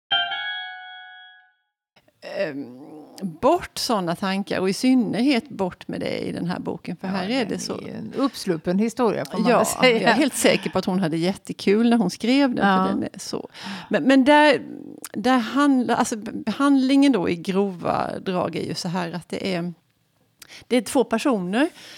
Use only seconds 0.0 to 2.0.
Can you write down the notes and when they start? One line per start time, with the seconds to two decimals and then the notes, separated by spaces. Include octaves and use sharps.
0.12 F5 G5
0.31 F#5 G#5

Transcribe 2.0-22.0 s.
Um, bort sådana tankar och i synnerhet bort med det i den här boken. För ja, här är det så... Är en uppsluppen historia får man ja, säga. Jag är helt säker på att hon hade jättekul när hon skrev den. Ja. För den är så. Men, men där, där handlar, alltså, handlingen då i grova drag är ju så här att det är det är två personer.